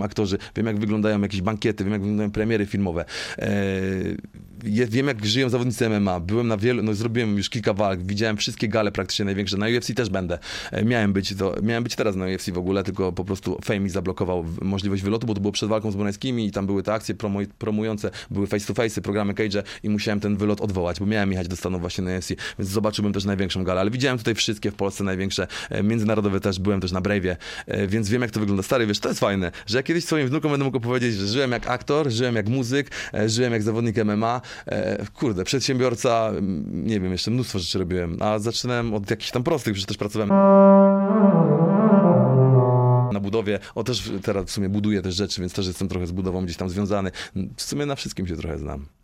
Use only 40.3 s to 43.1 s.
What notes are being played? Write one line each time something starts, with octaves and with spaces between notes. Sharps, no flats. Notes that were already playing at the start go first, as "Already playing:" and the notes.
Already playing: G3
G3
A3
G3
E3
D3
E3
G3
A3
G3
F3
B2
C3
C3
B2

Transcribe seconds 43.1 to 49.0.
na budowie, o też teraz w sumie buduję też rzeczy, więc też jestem trochę z budową gdzieś tam związany. W sumie na wszystkim się trochę znam.